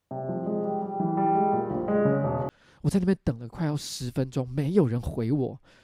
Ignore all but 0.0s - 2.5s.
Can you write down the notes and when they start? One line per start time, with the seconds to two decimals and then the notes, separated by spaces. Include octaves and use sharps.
0.11 C3
0.29 F3
0.46 G#3
0.64 G3
0.82 G3
1.00 E3
1.17 G3
1.35 G#3
1.53 A#2
1.70 A#1
1.88 G#3
2.05 C#3
2.23 E1